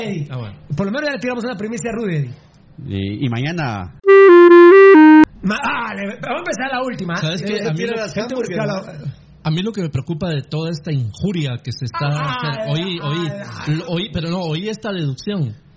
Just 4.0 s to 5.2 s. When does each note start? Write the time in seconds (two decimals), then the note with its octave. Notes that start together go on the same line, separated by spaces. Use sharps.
4.06 G4
4.29 F4
4.50 F4
4.72 G4
4.95 D#4